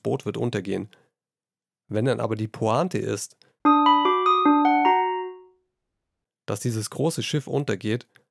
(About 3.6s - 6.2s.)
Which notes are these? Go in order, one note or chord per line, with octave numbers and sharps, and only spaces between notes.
D4 D#6
B5
F#4 D6
D#6
D4
F#5
F#4 A#5